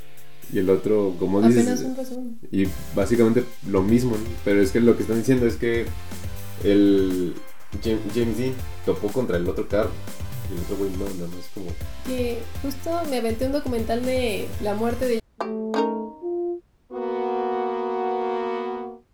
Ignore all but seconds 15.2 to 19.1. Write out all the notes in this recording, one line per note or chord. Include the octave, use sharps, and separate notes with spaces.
F#3 A3 G4
C#4 D#4 A#4
F4
A#3 B3 F#4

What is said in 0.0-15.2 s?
Y el otro, como dices, Apenas un y básicamente lo mismo, ¿no? Pero es que lo que están diciendo es que el Jam- James Dean topó contra el otro carro. Y el otro güey no, nada más como. Que justo me aventé un documental de la muerte de